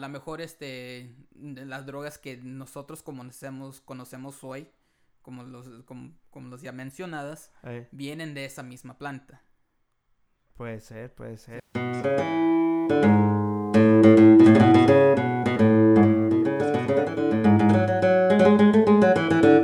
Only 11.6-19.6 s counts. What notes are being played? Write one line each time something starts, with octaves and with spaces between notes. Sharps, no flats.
B2
C#3
E3
D3
G#2
A2
A2
A2
B2
A2
C#3
B2
B2
C#3
B2
B2
A2
G#2
A2
B2
C#3
D3
B2
C#3
D3
E3
D3
A2
G#2
G#2
E3
F#3
F#3
F#3
G#3
F#3
G#3
G#3
A3
G#3
F#3
E3
E3
D3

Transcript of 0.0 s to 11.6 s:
lo mejor, este, las drogas que nosotros conocemos, conocemos hoy, como los, como, como los ya mencionadas, Ey, vienen de esa misma planta. Puede ser, puede O ser.